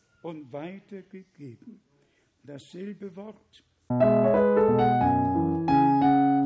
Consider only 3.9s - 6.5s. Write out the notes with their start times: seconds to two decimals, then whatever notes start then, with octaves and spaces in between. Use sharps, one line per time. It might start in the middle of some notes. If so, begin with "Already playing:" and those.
Already playing: B2
4.00 G#3 E5
4.24 C#5
4.34 G#3 B4
4.57 A4
4.68 B2
4.79 F#5
5.01 F#2 G#5
5.34 E3
5.68 C#3 G#5
6.01 C#3 F#5